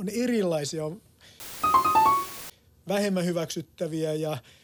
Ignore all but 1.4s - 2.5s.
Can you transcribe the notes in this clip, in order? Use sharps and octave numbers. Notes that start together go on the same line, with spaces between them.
D#6
C6
D#6
A5
C#6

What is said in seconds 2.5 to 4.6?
vähemmän hyväksyttäviä ja,